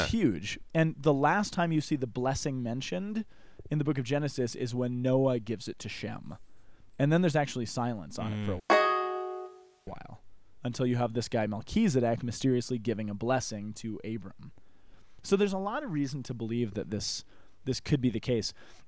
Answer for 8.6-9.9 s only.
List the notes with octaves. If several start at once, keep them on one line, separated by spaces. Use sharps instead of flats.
F#4 G#4 D#5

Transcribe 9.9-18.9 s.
while until you have this guy Melchizedek mysteriously giving a blessing to Abram. So there's a lot of reason to believe that this this could be the case.